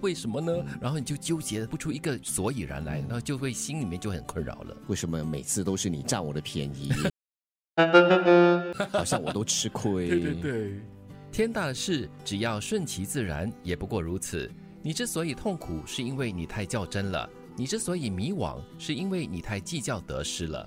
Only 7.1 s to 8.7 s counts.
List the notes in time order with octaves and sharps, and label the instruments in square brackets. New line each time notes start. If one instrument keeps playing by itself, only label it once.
[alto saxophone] E3
F3
F#3
F3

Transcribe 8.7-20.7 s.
好像我都吃亏？对，天大的事，只要顺其自然，也不过如此。你之所以痛苦，是因为你太较真了；你之所以迷惘，是因为你太计较得失了。